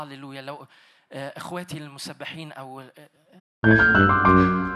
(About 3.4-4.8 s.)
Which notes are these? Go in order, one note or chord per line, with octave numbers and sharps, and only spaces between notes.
A2 G6
G#6
F6 G6
G2 E6 F#6
C6 D6
F#2 C6 D6